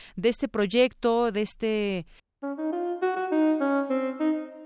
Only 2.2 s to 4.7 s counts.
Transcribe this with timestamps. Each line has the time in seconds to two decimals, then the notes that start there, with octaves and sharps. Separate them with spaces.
2.43 C#4
2.58 D#4
2.72 F4
3.02 F#4
3.16 F#4
3.31 D#4
3.61 C#4
3.90 C4
4.20 D#4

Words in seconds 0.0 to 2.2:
de este proyecto, de este